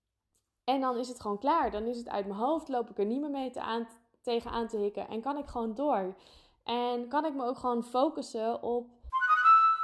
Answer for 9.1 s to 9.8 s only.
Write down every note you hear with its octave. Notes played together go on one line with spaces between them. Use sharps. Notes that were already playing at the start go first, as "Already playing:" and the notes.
C6
F#6
D#6
F#6
E6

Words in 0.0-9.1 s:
En dan is het gewoon klaar. Dan is het uit mijn hoofd, loop ik er niet meer mee te aan, tegen aan te hikken en kan ik gewoon door. En kan ik me ook gewoon focussen op